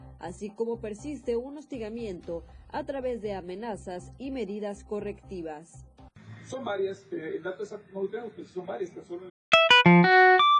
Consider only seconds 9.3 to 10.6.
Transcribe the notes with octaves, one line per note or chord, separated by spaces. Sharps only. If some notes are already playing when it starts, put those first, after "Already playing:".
E5
B4
F3
F#4
D6